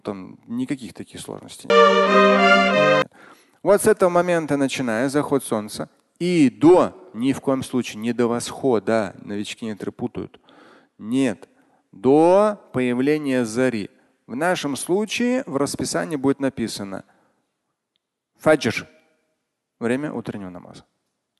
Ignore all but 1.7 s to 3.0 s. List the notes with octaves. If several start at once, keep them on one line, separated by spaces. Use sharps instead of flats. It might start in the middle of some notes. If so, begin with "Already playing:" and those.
Already playing: G3 A#4 D5
G3 C4 C5 D#5
D5 F5
D3 C5 D#5